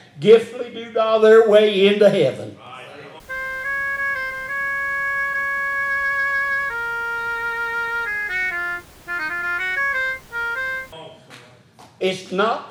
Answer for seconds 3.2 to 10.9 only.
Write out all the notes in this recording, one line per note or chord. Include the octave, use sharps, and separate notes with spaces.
C5
C#5
C#5
C5
C5
C#5
C#5
A#4
G#4
F#4
F4
F4
D#4
F4
F4
F#4
C#5
C5
A#4
C5